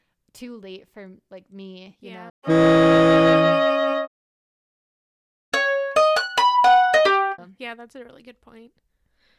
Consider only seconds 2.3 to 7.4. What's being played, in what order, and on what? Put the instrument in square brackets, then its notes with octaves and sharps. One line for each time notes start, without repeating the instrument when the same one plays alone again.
[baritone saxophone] E3 [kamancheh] C#4 D#5
[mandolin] C#5
D#5
F#6
B5
F#5
D#5
G4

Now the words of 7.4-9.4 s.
know yeah that's a really good point